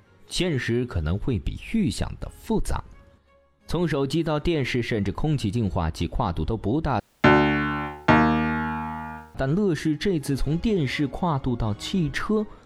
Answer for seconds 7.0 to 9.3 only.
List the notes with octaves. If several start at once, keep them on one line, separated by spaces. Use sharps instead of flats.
D2
D#2